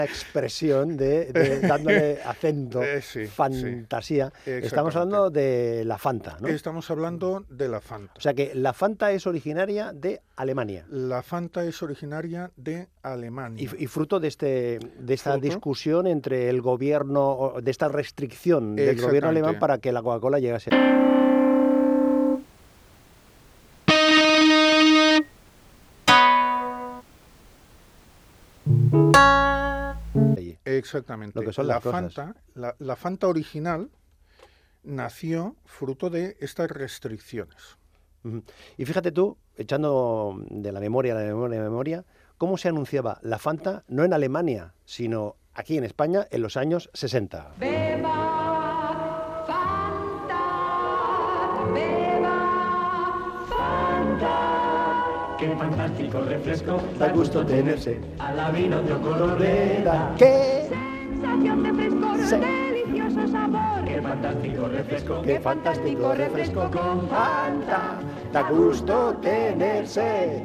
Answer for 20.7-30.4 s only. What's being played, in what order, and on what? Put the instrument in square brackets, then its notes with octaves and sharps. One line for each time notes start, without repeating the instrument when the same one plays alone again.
[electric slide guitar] C4 D4 C5 D5
[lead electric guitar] D#4 D#5
[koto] B3 B4 C#5 D#5
[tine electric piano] A#2 D3
D3 E4 G#4
[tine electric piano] A1 [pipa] C#4
[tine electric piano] C#3 A3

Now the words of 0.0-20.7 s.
expresión de, de dándole acento. Eh, sí, fantasía. sí, Estamos hablando de la Fanta, ¿no? Estamos hablando de la Fanta. O sea que la Fanta es originaria de Alemania. La Fanta es originaria de Alemania. Y, y fruto de, este, de esta Fruto. discusión entre el gobierno, de esta restricción del gobierno alemán para que la Coca-Cola llegase